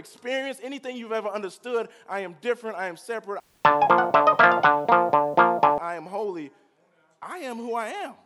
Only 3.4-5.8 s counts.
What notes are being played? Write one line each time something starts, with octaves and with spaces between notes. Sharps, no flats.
D3 A5
G#5
F3 A#3
F#5
D3 E5
D#5
F3 A#3 E5
F5
D3 F#5
F3 A#3
D3
F3 A#3
D3 G#5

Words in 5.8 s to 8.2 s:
I am holy. I am who I am.